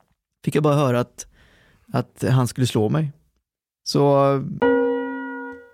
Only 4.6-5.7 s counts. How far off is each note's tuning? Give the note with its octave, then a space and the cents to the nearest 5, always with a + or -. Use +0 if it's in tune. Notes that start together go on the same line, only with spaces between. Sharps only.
C4 +35 A#4 +45